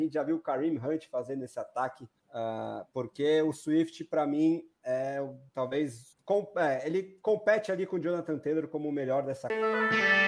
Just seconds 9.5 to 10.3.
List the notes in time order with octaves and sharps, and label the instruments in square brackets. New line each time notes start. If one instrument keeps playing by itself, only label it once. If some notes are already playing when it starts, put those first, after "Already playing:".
Already playing: [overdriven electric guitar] A3
[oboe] E5
B4
A4
[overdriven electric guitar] A3
[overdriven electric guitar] G3 [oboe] A4